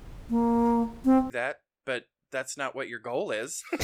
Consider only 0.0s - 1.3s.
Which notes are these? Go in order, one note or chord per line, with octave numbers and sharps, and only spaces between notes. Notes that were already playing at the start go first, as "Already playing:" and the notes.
A#3
C4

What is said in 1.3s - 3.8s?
that but that's not what your goal is.